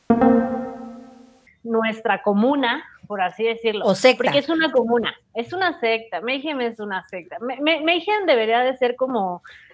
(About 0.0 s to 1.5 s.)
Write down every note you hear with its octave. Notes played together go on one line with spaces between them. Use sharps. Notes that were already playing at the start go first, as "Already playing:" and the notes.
A#3
C4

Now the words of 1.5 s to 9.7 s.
nuestra comuna, por así decirlo. O secta. Porque es una comuna, es una secta. Mayhem es una secta. Mayhem debería de ser como